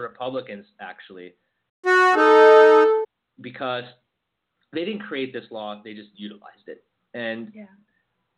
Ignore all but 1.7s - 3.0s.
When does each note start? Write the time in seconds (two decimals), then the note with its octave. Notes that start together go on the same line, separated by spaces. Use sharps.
1.86 F#4
2.16 D#4 A4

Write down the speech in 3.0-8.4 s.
because they didn't create this law; they just utilized it. And yeah.